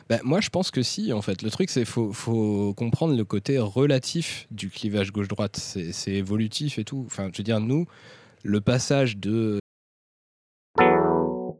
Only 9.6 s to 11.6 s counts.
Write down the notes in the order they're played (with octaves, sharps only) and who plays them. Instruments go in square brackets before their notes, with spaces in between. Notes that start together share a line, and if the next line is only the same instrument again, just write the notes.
[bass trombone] E2 [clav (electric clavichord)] F#3 B3 A4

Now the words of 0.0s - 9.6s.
Bah, moi, je pense que si, en fait. Le truc, c'est faut, faut comprendre le côté relatif du clivage gauche-droite. C'est c'est évolutif et tout. Enfin, je veux dire, nous, le passage de.